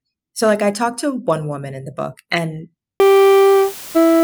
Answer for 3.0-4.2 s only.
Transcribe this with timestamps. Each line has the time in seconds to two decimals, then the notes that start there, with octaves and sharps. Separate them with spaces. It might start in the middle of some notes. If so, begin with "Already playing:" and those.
Already playing: G4
3.96 E4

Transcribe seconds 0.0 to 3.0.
So, like, I talked to one woman in the book, and